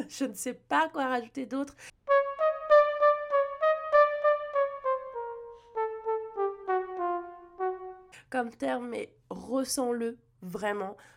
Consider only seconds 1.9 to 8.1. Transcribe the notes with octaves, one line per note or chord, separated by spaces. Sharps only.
C#5
D#5
D5
D5
C#5
D#5
D5
D5
C#5
C5
A#4
A4
A4
G4
F#4
F4
F#4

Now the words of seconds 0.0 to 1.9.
Je ne sais pas quoi rajouter d'autre